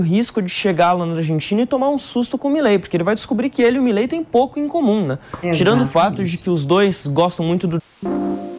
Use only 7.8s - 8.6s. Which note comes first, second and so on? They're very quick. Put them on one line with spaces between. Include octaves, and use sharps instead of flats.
G3 F4 C4 D4